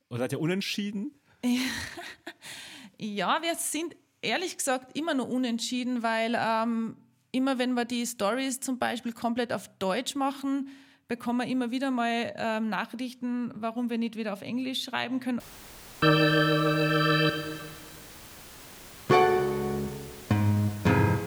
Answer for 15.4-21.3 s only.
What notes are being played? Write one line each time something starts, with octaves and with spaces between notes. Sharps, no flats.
D#3 D5 E6 G6
C#2 F#4 A4 D5 F#5
G#2
F2 G#2 C3 E3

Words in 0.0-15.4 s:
Oder seid ihr unentschieden? Ja, wir sind ehrlich gesagt immer nur unentschieden, weil ähm, immer wenn wir die Stories zum Beispiel komplett auf Deutsch machen, bekommen wir immer wieder mal ähm, Nachrichten, warum wir nicht wieder auf Englisch schreiben können